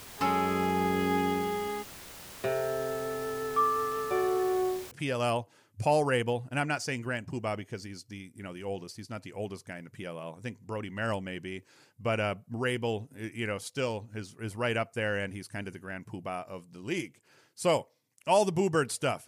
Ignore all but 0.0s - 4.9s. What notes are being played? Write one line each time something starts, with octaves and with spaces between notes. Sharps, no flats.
F#2 G#3 C#4 G#4 A4
C3 A4
D6
F#4 D5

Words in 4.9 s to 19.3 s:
PLL, Paul Rabil. And I'm not saying grand poobah because he's the you know the oldest. He's not the oldest guy in the PLL. I think Brodie Merrill maybe, but uh, Rabil, you know, still is is right up there, and he's kind of the grand poobah of the league. So all the Boo Bird stuff.